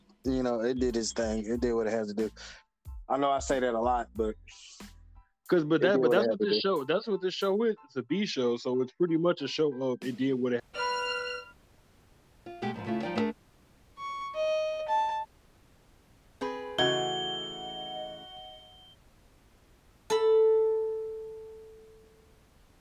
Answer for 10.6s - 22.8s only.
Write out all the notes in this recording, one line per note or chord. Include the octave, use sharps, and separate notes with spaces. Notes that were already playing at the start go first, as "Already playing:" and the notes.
B4 D5 B5 F6
F4
B2 G#3 A3 G4
F2 G#2 D#3 F3
C#3 A3 E4 F4
F3 G3 D#4 F4 D5 G5
A3 B3 D4 G#4 A#4
C#6
D#5
A5
C4 G#4 B4
C#3 E3 A3 F#4 D#5 F#5 G#6 G7
A4 B5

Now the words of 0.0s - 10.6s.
You know, it did its thing. It did what it has to do. I know I say that a lot, but Because, but that, but that's had what to this show. That's what this show is. It's a B show, so it's pretty much a show of it did what it